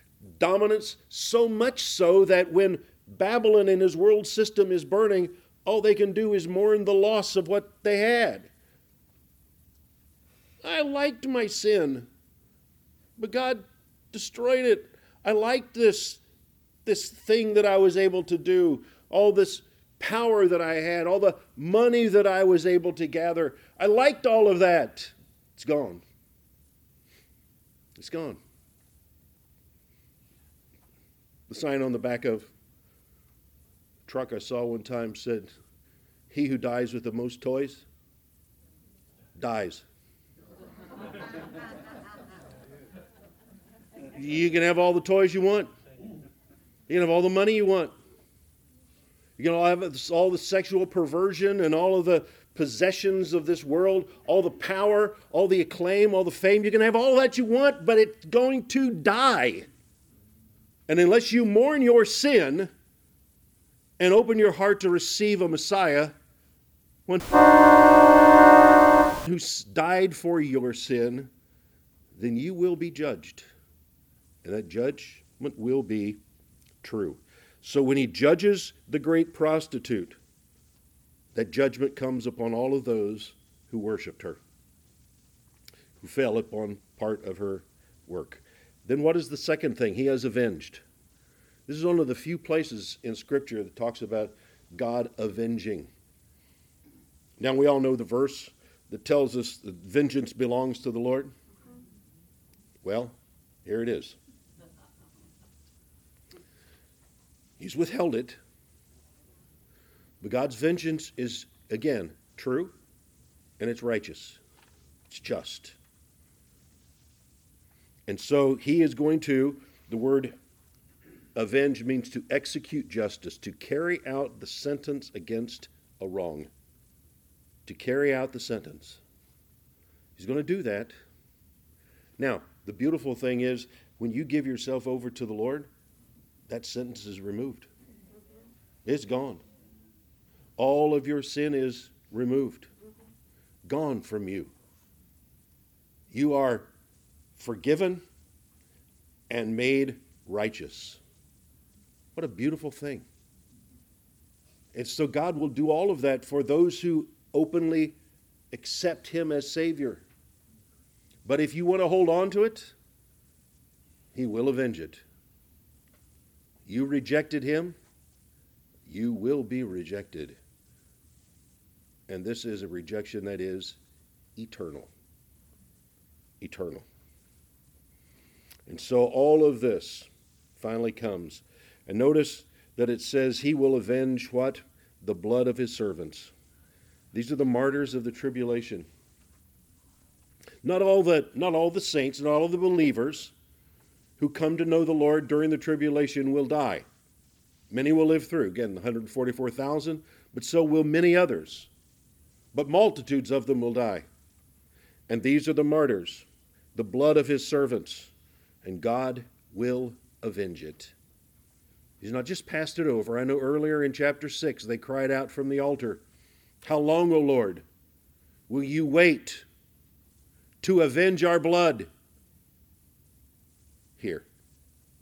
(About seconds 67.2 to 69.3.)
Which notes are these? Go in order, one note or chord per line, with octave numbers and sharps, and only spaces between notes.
D4 D#4 F#4 C5